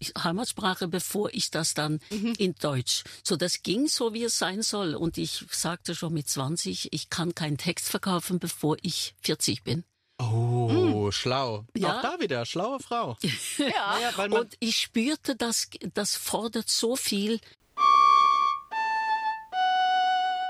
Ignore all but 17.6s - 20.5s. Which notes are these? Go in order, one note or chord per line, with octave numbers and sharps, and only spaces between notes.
C#6 D6
A5
F#5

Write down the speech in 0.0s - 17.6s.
Heimatsprache, bevor ich das dann in Deutsch. So das ging so, wie es sein soll und ich sagte schon mit 20, ich kann keinen Text verkaufen, bevor ich 40 bin. Oh, schlau. Ja. Auch da wieder, schlaue Frau. Ja. Ja, weil man, Und ich spürte, dass das fordert so viel,